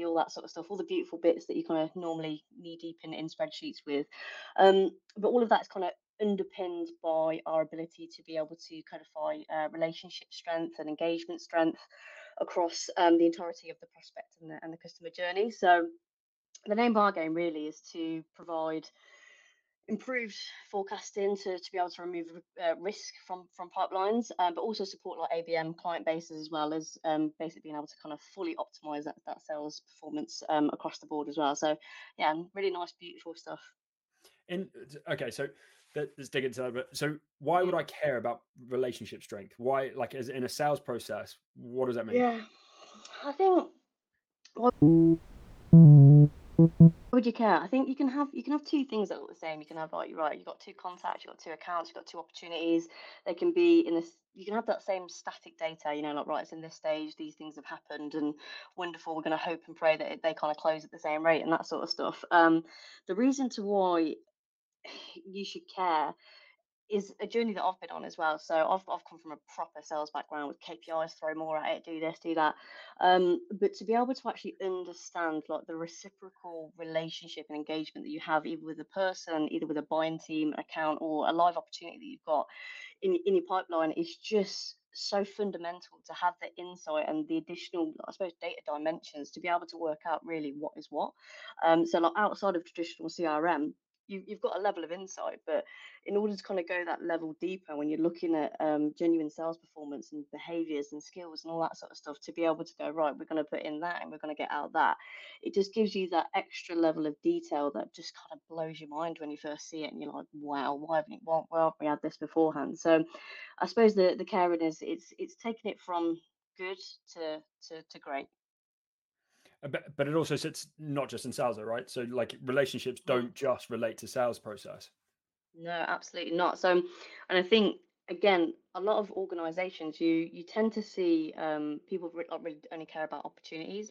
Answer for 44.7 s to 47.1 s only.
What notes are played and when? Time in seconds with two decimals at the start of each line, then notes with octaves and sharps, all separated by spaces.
44.82 D3
44.87 E3
45.73 E3
45.85 D3
45.98 C#3
46.10 D3
46.59 E3
46.80 E3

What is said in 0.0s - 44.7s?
all that sort of stuff, all the beautiful bits that you kind of normally knee deep in, in spreadsheets with. Um, but all of that's kind of underpinned by our ability to be able to codify uh, relationship strength and engagement strength across um, the entirety of the prospect and the, and the customer journey. So the name of our game really is to provide improved forecasting to, to be able to remove uh, risk from from pipelines, um, but also support like ABM client bases as well as um, basically being able to kind of fully optimize that, that sales performance um, across the board as well. So yeah, really nice, beautiful stuff. In okay, so let's dig into that. But so why would I care about relationship strength? Why, like, as in a sales process, what does that mean? Yeah, I think why